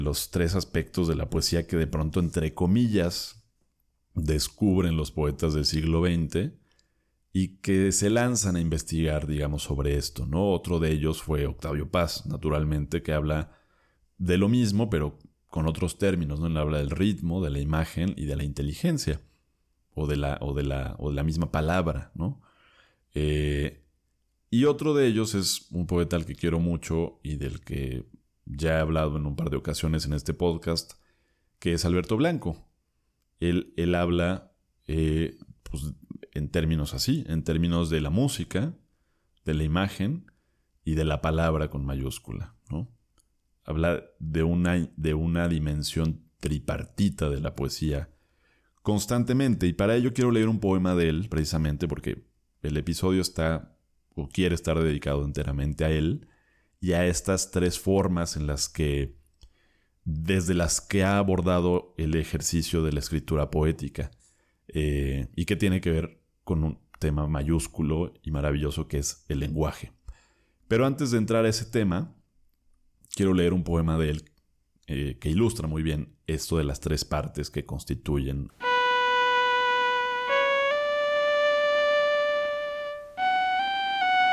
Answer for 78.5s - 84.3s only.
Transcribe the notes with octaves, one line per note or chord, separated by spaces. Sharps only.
B4
C#5
D5
F#5
G5
F#5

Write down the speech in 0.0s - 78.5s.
los tres aspectos de la poesía que de pronto, entre comillas, descubren los poetas del siglo XX y que se lanzan a investigar, digamos, sobre esto, ¿no? Otro de ellos fue Octavio Paz, naturalmente, que habla de lo mismo, pero con otros términos, ¿no? Él habla del ritmo, de la imagen y de la inteligencia, o de la, o de la, o de la misma palabra, ¿no? Eh, y otro de ellos es un poeta al que quiero mucho y del que ya he hablado en un par de ocasiones en este podcast, que es Alberto Blanco. Él, él habla eh, pues, en términos así, en términos de la música, de la imagen y de la palabra con mayúscula, ¿no? Habla de una, de una dimensión tripartita de la poesía constantemente y para ello quiero leer un poema de él precisamente porque el episodio está o quiere estar dedicado enteramente a él y a estas tres formas en las que desde las que ha abordado el ejercicio de la escritura poética eh, y que tiene que ver con un tema mayúsculo y maravilloso que es el lenguaje. Pero antes de entrar a ese tema, quiero leer un poema de él eh, que ilustra muy bien esto de las tres partes que constituyen